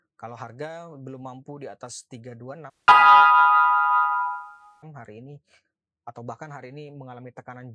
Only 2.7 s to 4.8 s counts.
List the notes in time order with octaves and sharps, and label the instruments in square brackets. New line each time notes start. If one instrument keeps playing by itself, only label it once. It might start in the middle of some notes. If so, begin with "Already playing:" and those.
[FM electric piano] G#5 B5 D#6 F6